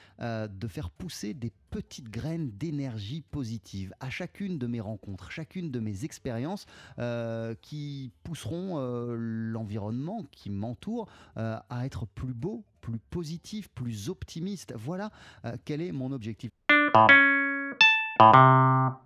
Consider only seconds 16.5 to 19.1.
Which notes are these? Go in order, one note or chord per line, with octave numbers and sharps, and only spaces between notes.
D4
A2
C#4
A5
A2
C3